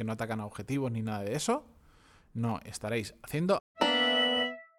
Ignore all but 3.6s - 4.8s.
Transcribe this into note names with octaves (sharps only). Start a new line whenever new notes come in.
A#3 B3 D4 E5 F#7